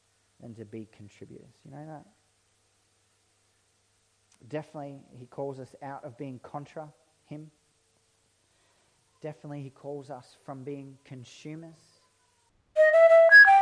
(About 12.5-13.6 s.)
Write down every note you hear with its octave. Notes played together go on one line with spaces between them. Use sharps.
D#5
E5
E5
G#6
G5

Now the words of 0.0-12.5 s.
than to be contributors. You know that? Definitely, he calls us out of being contra him. Definitely, he calls us from being consumers.